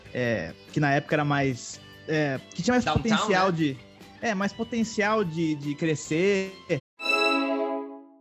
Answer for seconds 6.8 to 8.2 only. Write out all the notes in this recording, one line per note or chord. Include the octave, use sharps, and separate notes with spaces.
C#4 E4 G#4 E6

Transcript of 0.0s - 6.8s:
é, que na época era mais. é, que tinha mais Downtown, potencial né? de. É, mais potencial de, de crescer.